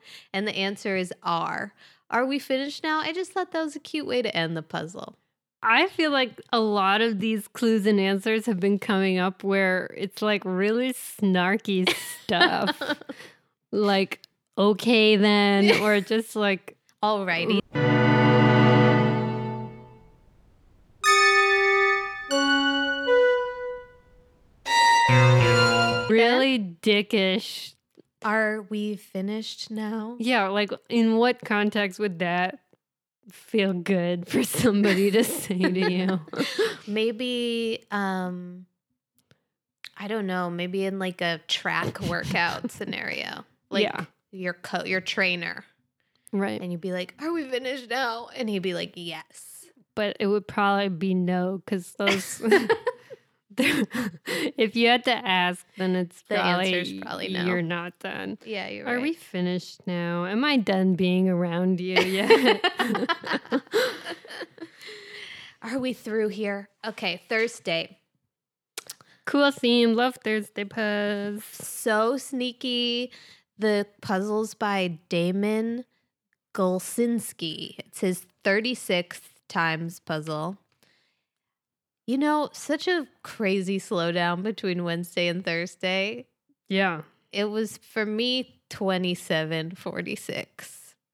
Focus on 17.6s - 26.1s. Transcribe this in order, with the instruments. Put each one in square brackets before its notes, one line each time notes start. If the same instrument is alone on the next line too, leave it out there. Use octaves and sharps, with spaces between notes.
[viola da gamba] B2 A4 [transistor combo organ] D3 B4 [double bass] E3 A3
[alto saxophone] G4 [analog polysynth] D#6 A6 C#7
[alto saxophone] C#4 [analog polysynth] F#6
[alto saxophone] B4
[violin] A#5 B6
[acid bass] B2 [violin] C5
[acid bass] A#2 [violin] B4 F6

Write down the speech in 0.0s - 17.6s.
And the answer is R. Are we finished now? I just thought that was a cute way to end the puzzle. I feel like a lot of these clues and answers have been coming up where it's like really snarky stuff. like, okay, then, or just like Alrighty.